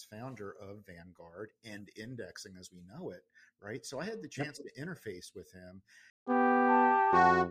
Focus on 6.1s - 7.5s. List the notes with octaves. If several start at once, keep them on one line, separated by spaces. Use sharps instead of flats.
B3 G4
A5
F2 F#4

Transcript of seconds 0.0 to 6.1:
founder of Vanguard and indexing as we know it, right? So I had the chance yep. to interface with him